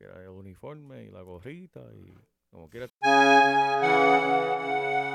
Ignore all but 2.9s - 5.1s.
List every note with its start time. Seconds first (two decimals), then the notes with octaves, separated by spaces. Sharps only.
3.03 C#3 G#5
3.43 C#3
3.82 E3 F#5
4.22 C#3
4.61 C#3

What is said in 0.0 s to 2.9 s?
quieras, el uniforme y la gorrita y como quieras